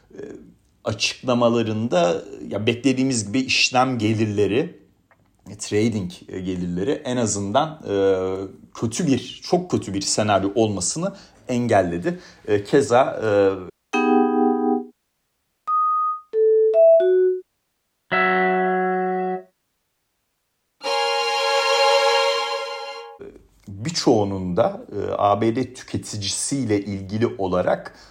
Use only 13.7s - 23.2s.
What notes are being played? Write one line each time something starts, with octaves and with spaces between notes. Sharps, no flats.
B3 D#4 G4 G#4 F#5 G5
D#6
A4
E5
F#4
F#3 E5
A#4 C#5 G#5 C6 F6